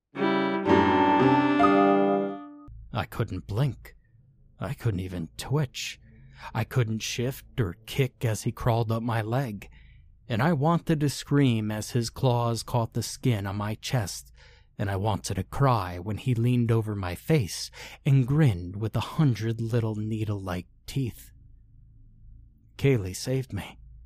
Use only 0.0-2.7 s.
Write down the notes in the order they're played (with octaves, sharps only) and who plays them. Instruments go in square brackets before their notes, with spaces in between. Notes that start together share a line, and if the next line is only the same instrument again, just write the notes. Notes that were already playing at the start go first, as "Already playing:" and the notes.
[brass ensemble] C#3 [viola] G3 E4
[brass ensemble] B1 G5 A5 [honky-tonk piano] F#2 A2 G3 [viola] D4
[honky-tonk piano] C3 C#4
[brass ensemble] D3 E3 G3 [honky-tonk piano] F5 D#6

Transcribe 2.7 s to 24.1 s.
I couldn't blink. I couldn't even twitch. I couldn't shift or kick as he crawled up my leg, and I wanted to scream as his claws caught the skin on my chest, and I wanted to cry when he leaned over my face and grinned with a hundred little needle-like teeth. Kaylee saved me.